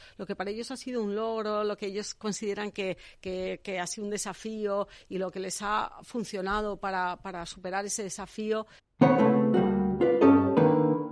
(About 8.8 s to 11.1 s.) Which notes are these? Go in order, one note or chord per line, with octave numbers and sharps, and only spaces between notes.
D#3 B3 C5 C#5 F#5 B5
C#3 A3 C4 E4 B4
D2 G3 A#3 F#4
F4 B4 D5
G2 C#4 G4 A4 D#5
D3 D#3 A#3 B4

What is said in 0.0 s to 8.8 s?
lo que para ellos ha sido un logro, lo que ellos consideran que, que, que ha sido un desafío y lo que les ha funcionado para, para superar ese desafío,